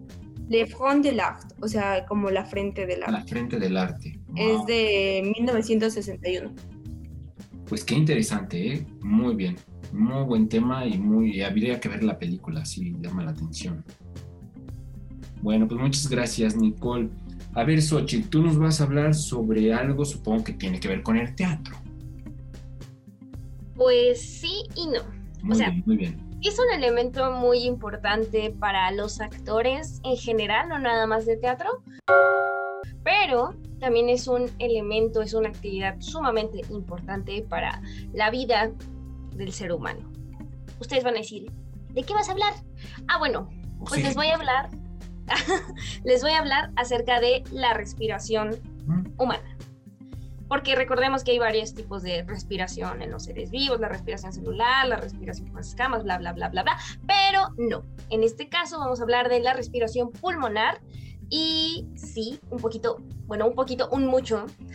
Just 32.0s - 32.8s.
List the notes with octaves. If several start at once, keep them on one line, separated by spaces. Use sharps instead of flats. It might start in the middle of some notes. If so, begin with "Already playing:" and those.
G4 C#5 F5 G5 C#6 F6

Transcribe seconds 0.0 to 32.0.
Le Front de l'Art, o sea, como la frente del arte. La frente del arte. Es de 1961. Pues qué interesante, ¿eh? Muy bien. Muy buen tema y muy habría que ver la película, si llama la atención. Bueno, pues muchas gracias, Nicole. A ver, Xochitl, tú nos vas a hablar sobre algo, supongo que tiene que ver con el teatro. Pues sí y no. Muy bien, muy bien. Es un elemento muy importante para los actores en general, no nada más de teatro,